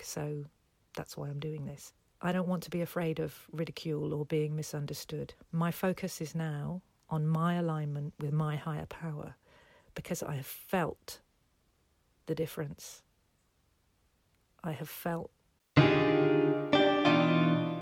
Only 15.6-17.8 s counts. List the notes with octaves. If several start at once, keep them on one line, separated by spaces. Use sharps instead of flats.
D3 D#3 D#4 F4 G4 G#4
D4 G4
B2 E3 D4 D#4 F4